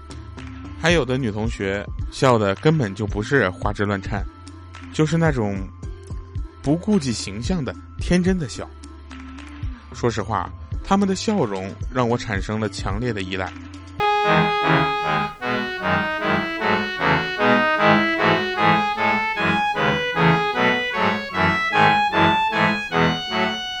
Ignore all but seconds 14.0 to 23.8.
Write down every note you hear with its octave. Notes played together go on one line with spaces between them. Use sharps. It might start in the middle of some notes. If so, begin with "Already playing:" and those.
Already playing: G#4
E2 D#3 G#3
D#2 C#3 E3
D#2 D#3 G#3
B2 G#3 F#4
F#2 D#3 G#3 D#4
F#2 D#3 G#3 E4
G#2 F#3 A3 F#4
E2 C#3 E3 A3 F#4
B2 G#3 D#4
G#2 D#3 G#3 E4
G#2 E3 A3 F#4
G#2 E3 A3 G#4
A2 G#3 A4
F#2 E3 G#3 G#5
D#2 C#3 G#3 B4
E2 C#3 E3 A3 G#4
B2 F#3 A3 B4
G#2 F#3 A3 C#5
F#2 E3 A3 E5
G#2 D#3 A3 G#5
F#2 E3 G#3 A5
G#2 E3 A3 G#5
E2 B2 G#3 F#5
A2 F#3 A3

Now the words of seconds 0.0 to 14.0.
还有的女同学笑的根本就不是花枝乱颤，就是那种。不顾及形象的天真的笑。说实话，他们的笑容让我产生了强烈的依赖。